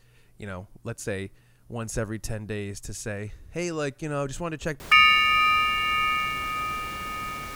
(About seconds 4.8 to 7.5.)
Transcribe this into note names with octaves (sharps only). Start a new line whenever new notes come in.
D#6 A6 C#7 D7 F7